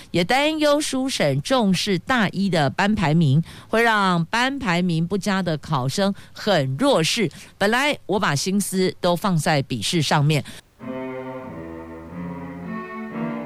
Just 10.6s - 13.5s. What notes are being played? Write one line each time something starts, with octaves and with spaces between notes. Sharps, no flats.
C3
E2
F2 C#3
A3 F#4
D3 E3 A#3